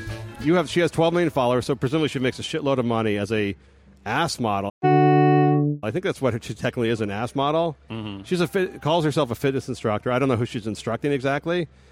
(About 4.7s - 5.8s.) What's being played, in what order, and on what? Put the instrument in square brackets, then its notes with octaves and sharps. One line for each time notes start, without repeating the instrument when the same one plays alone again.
[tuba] D3 [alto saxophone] F#4